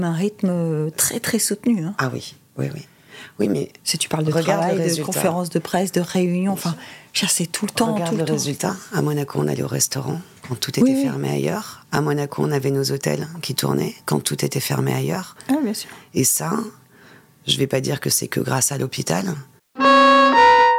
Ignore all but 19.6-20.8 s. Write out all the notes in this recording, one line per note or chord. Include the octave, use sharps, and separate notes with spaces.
C4 C#5
B4 A#5